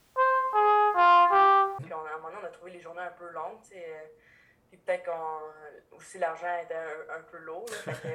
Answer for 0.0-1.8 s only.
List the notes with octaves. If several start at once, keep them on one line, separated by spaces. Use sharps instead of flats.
C5
G#4
F4
G4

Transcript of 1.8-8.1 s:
Mhm. Puis on, à un moment donné, on a trouvé les journées un peu longues. Euh, puis peut-être qu'on aussi l'argent était un, peu lourd.